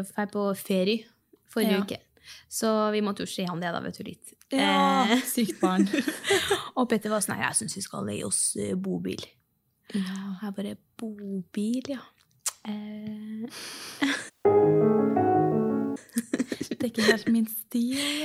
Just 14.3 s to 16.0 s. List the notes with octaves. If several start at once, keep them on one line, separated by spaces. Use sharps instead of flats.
G#2 G#3 G#4
D#3
A3
C#4
G#2 F#4
D#3
A3
C#4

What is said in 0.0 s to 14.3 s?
å dra på ferie forrige Ja. uke. Så vi måtte jo se han det, da, vet du, litt. Ja, Eh, sykt barn. og Petter var sånn her, jeg syns vi skal leie oss eh, bobil. Ja. Jeg bare Bobil, ja. Eh,